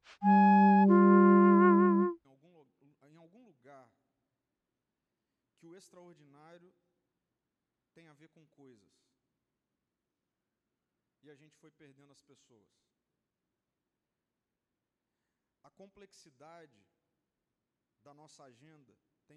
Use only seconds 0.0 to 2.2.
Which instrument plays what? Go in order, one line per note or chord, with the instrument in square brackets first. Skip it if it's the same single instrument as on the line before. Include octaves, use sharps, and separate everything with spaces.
[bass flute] G3 [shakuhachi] G#5
[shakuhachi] F4